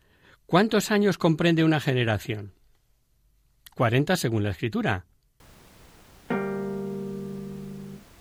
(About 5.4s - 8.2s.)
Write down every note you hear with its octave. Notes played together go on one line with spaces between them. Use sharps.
D2 G3 A#3